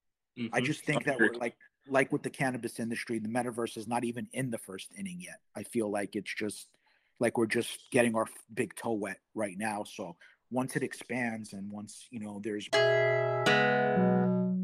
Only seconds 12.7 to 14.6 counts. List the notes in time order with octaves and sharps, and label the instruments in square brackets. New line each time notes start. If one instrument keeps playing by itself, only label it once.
[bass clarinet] B2 [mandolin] G#4 E5
[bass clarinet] C#3 [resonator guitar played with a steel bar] G#3 B3
[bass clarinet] B2 [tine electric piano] F#3